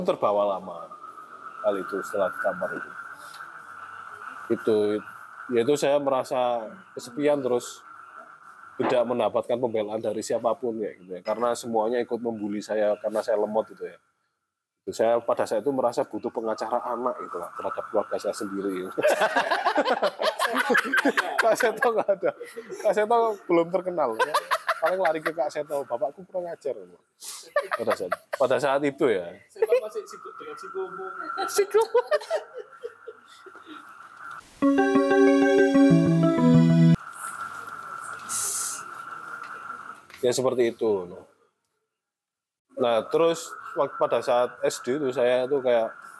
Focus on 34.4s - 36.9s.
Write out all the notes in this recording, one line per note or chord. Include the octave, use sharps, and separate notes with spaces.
C#4
G4
C#4
G4
C#5
G4
G4
C#4
E3
E3
E4
B3
E3
E3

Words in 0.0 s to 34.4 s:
itu terbawa lama hal itu setelah ditampar itu. Itu yaitu saya merasa kesepian terus tidak mendapatkan pembelaan dari siapa pun ya gitu ya. Karena semuanya ikut membuli saya karena saya lemot gitu ya. Itu saya pada saat itu merasa butuh pengacara anak gitu lah terhadap keluarga saya sendiri Kak Seto nggak ada. Kak Seto belum terkenal. Ya. paling lari ke Kak Seto. Bapakku kurang ajar pada saat pada saat itu ya. Saya masih sibuk dengan si ngomong.